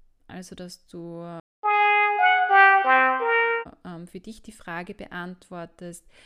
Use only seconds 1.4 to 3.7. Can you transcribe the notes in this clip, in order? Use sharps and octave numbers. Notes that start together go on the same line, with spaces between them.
G#4
F#5
G4
C4
A#4